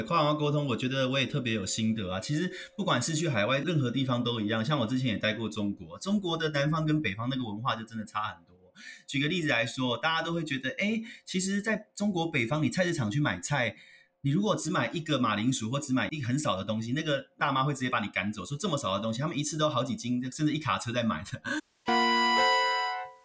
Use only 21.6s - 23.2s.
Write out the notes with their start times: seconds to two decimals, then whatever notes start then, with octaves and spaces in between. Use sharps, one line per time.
21.88 A#3 F4 F#5 B5
22.37 A4 C5 F#5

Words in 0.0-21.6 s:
跨文化沟通，我觉得我也特别有心得啊。其实不管是去海外，任何地方都一样。像我之前也待过中国，中国的南方跟北方那个文化就真的差很多。举个例子来说，大家都会觉得，哎，其实在中国北方，你菜市场去买菜。你如果只买一个马铃薯，或只买一很少的东西，那个大妈会直接把你赶走，说这么少的东西，他们一次都好几斤，甚至一卡车在买的。